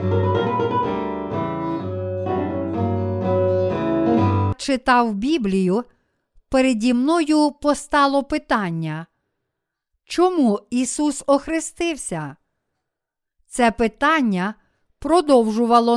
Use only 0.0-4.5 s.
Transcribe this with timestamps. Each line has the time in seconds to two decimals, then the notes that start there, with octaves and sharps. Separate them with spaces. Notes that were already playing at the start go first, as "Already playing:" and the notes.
Already playing: G2 D3 F#3
0.11 A#4
0.23 B4
0.35 A#2 G3 A#4
0.47 B4
0.60 A#4
0.71 B4
0.83 D2 D3 G3 A#4
1.30 E2 C#3 E3 G3 G4
1.79 G2 F#3
2.26 F#2 E3 G3 F#4
2.38 D4
2.50 C#4
2.73 G2 F#3 A#3
3.21 G2 F#3 B3
3.70 D2 C#3 E3
4.06 A#3
4.17 G2 D3 G3 B3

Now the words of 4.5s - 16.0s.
читав Біблію, переді мною постало питання, чому Ісус охрестився? Це питання продовжувало